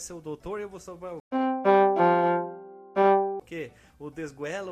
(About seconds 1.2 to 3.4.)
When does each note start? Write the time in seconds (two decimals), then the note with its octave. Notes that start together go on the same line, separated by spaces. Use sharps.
1.32 C4
1.65 G3
1.97 F3
2.96 G3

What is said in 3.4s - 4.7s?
quê? O Desguela,